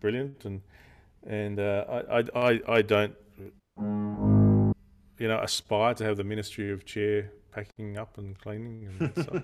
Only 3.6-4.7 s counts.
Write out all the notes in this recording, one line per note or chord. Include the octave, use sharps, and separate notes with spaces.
G#2
G#1